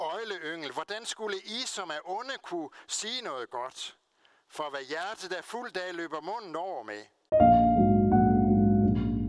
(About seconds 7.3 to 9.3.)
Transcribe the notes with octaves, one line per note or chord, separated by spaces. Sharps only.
D#5
A#1 F5
G#2 F#3
A#1 F#5
G#2 F#3
A#1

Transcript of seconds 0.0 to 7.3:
Øjleyngel, hvordan skulle I, som er onde, kunne sige noget godt? For hvad hjertet er fuldt af, løber munden over med.